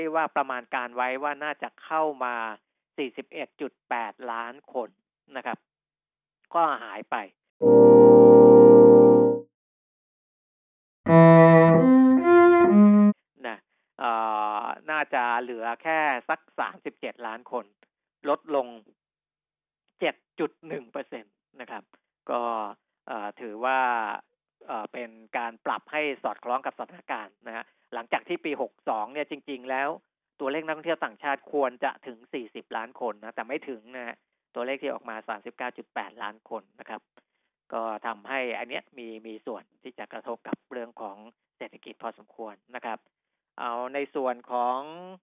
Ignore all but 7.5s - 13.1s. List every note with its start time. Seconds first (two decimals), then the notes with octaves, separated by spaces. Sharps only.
7.63 A#2 G3 C4 D4 A#4
11.08 E3
11.79 C4
12.21 F4
12.69 G#3